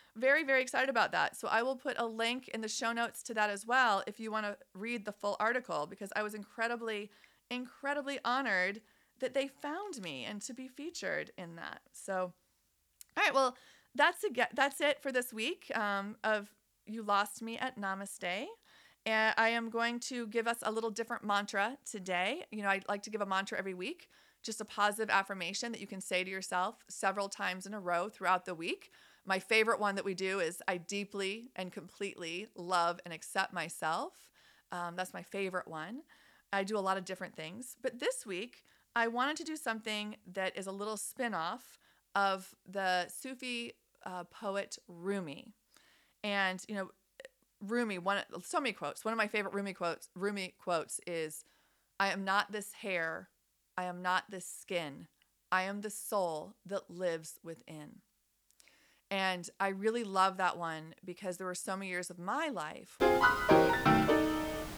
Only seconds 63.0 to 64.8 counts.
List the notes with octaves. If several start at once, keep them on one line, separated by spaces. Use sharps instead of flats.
C4 F4 G#4
B5 C6 D#6 F6 F#6 B6
E3 C4 G4 A#4 C#5 D#5
A#5 A6
B1 D#3 A3 G5 E6
D#4 A4 D5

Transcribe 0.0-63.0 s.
Very, very excited about that. So I will put a link in the show notes to that as well if you want to read the full article because I was incredibly, incredibly honored that they found me and to be featured in that. So, all right, well, that's a, that's it for this week um, of You Lost Me at Namaste. And I am going to give us a little different mantra today. You know, I like to give a mantra every week just a positive affirmation that you can say to yourself several times in a row throughout the week. My favorite one that we do is I deeply and completely love and accept myself. Um, that's my favorite one. I do a lot of different things. But this week, I wanted to do something that is a little spin off of the Sufi uh, poet Rumi. And, you know, Rumi, one so many quotes. One of my favorite Rumi quotes, Rumi quotes is I am not this hair, I am not this skin. I am the soul that lives within. And I really love that one because there were so many years of my life